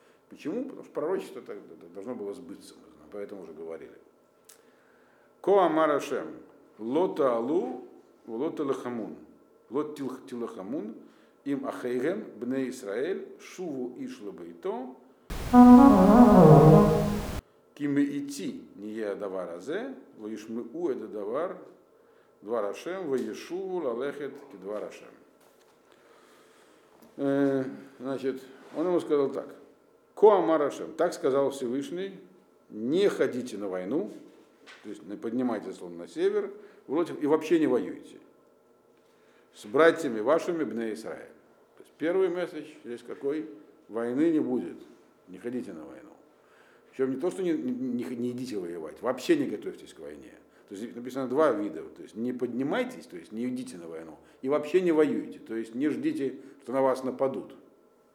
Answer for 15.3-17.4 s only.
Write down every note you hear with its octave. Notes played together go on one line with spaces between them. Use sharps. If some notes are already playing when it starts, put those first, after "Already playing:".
B3
B3
C#4
G#3
F#3
G#3
B3
G#3
F#3
D#3
C#3
D#3
G#3